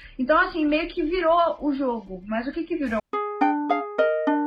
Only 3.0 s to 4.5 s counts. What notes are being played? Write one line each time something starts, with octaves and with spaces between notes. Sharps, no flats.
G#4
D4 G5
G#4 F5
A#4 D#5
D4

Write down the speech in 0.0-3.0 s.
Então, assim, meio que virou o jogo. Mas o que que virou?